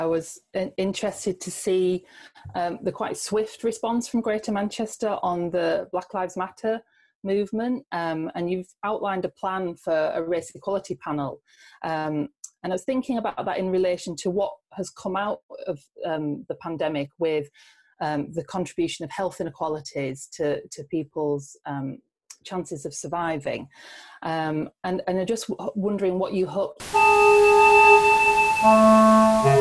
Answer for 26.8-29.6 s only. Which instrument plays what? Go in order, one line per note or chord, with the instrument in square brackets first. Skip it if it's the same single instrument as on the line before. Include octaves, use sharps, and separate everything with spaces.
[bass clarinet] G#4 [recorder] A5
[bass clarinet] A3
C#3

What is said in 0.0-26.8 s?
was interested to see um, the quite swift response from Greater Manchester on the Black Lives Matter movement. Um, and you've outlined a plan for a race equality panel. Um, and I was thinking about that in relation to what has come out of um, the pandemic with um, the contribution of health inequalities to, to people's um, chances of surviving. Um, and and I'm just wondering what you hope